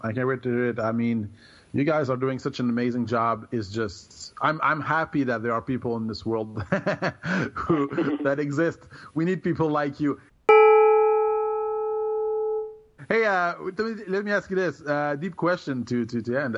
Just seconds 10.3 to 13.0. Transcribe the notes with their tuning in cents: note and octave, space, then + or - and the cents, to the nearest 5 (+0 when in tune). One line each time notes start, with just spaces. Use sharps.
A4 -25 G#5 +0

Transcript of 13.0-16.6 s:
Hey, uh, let me, ask you this uh, deep question to to to end.